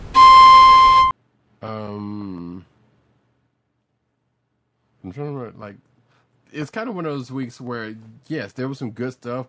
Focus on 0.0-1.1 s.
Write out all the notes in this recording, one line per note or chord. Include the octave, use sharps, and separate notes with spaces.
C6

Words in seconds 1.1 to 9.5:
Um, I'm trying to remember, like, it's kind of one of those weeks where, yes, there was some good stuff,